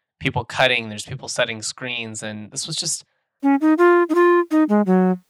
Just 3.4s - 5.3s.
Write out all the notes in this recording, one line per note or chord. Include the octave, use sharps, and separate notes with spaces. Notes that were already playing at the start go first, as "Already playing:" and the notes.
C#4
D#4
F4
D#4
F4
D#4
G#3
F#3